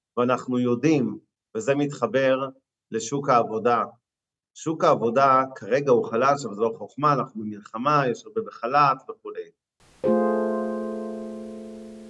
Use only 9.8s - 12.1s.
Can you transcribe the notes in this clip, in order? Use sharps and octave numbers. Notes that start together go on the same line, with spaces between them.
A3 F4 G#4 C5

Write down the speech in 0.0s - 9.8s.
ואנחנו יודעים, וזה מתחבר לשוק העבודה. שוק העבודה כרגע הוא חלש, אבל זו לא חוכמה, אנחנו במלחמה, יש הרבה בחל"ת וכולי.